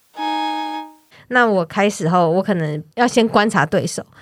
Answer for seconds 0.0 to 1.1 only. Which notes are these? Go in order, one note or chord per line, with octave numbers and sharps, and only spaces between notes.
D#4 G#5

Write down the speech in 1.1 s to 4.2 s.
那我开始后，我可能要先观察对手，